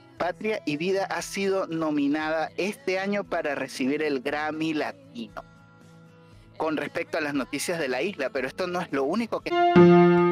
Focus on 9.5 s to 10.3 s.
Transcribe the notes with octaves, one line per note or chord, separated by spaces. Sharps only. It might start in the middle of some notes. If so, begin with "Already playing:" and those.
Already playing: F4
F3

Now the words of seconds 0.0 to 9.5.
Patria y Vida ha sido nominada este año para recibir el Grammy Latino. Con respecto a las noticias de la isla, pero esto no es lo único que